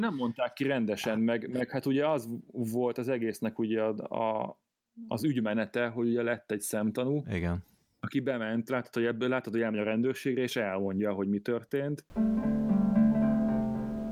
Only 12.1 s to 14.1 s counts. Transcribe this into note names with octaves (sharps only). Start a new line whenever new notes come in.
G2 A3
C4
D3 A3
G2 G3
D3 A3
A3
D2 C4
C3
D2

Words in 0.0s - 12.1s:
nem mondták ki rendesen, meg, meg hát ugye az volt az egésznek ugye a, a, az ügymenete, hogy ugye lett egy szemtanú, Igen. aki bement, látod, hogy ebből látod, hogy elmegy a rendőrségre, és elmondja, hogy mi történt.